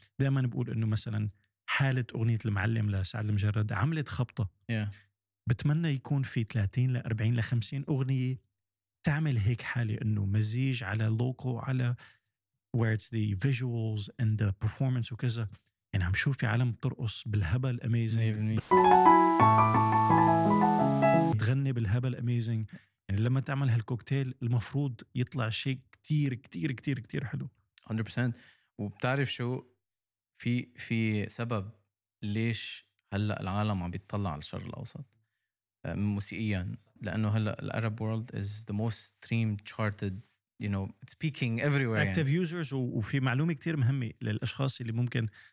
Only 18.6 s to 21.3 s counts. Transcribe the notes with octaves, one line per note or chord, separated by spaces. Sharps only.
F#3 B5
A5
G#5
F#5 A5
E4 G#5 B5
A2 A5 C#6
B5 D6
A2 A5 C#6
A5 C#6
E3 G#5 B5
A5
E5 G#5
G#3
B5
F#5 A5
C#3 E5 G#5
E5 G#5
E3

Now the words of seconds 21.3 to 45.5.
بتغني بالهبل amazing يعني لما تعمل هالكوكتيل المفروض يطلع شيء كتير كتير كتير كتير حلو. 100% وبتعرف شو؟ في في سبب ليش هلأ العالم عم بيطلع على الشرق الأوسط. آه، موسيقيا. لأنه هلأ ال Arab world is the most stream charted you know it's peaking everywhere يعني. active users وفي معلومة كتير مهمة للأشخاص اللي ممكن